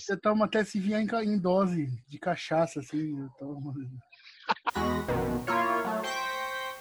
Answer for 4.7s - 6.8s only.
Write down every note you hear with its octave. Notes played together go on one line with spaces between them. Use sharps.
E2 G#3 F#4 B5 A#6
A#1 F#2 B2 D#3
A#3 E4 F4 C#5
F#3 A3
C5 G5 C#6 G6 A#6 B6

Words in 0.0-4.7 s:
Você toma até se vier em, em, dose de cachaça, assim. Tomo...